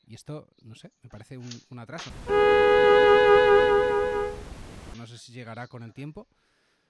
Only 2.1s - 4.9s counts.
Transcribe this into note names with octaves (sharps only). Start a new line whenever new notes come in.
G#4 B4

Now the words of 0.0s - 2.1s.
Y esto, no sé, me parece un, atraso.